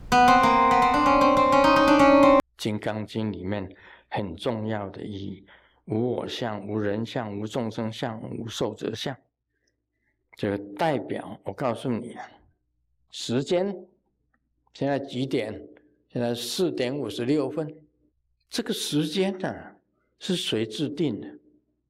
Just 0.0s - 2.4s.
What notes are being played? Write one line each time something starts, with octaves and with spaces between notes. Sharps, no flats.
B3
C4
A#3
B3
C4
D4
C#4
C4
C4
C#4
D#4
D#4
D4
C#4
C4